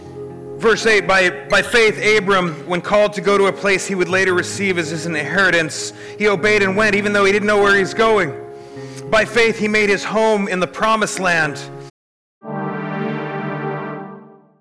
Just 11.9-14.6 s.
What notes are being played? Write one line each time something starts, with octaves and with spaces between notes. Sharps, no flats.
D3 D#3 G3 A3 G4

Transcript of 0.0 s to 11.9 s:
Verse 8 by, by faith, Abram, when called to go to a place he would later receive as his inheritance, he obeyed and went, even though he didn't know where he was going. By faith, he made his home in the promised land.